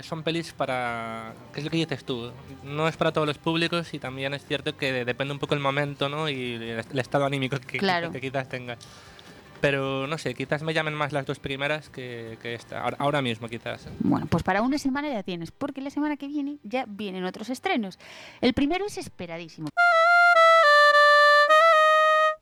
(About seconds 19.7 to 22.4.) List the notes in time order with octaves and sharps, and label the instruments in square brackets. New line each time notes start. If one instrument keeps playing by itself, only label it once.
[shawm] F5
E5
F5
E5
D5
D5
D#5
E5
D#5